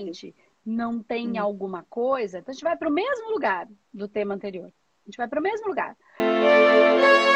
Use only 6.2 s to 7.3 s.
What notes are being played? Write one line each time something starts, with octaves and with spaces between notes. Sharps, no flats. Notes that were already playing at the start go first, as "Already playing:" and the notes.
Already playing: A3 C4 F4 A4
D5
C#5